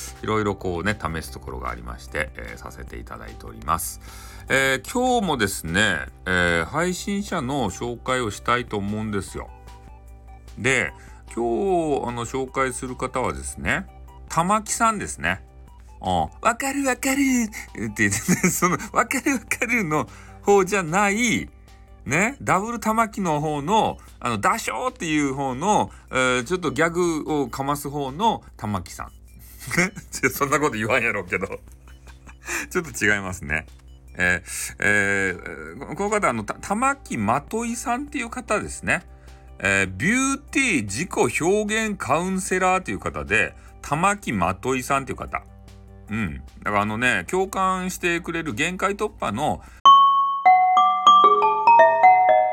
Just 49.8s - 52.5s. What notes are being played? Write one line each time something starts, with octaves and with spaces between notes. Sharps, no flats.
C#6
F#5
D6
D6
G#4
A5
A#5
E5
F#5
D#5